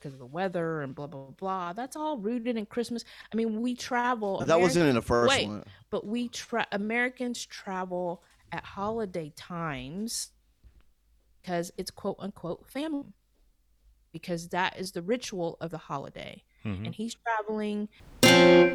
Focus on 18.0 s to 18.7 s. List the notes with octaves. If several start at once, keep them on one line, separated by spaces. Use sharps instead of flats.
F3 C4 C#4